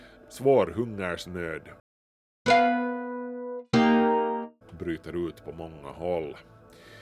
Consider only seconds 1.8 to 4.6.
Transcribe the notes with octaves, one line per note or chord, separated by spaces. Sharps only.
B3 B4 F5
A#3 D#4 G4